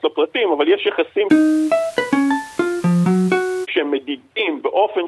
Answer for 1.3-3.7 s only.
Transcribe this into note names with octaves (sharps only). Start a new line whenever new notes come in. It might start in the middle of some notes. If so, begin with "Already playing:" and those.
D#4
E5
B4
C#4
A5
F4
F3
F#3
F#4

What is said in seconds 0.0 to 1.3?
לפרטים, אבל יש יחסים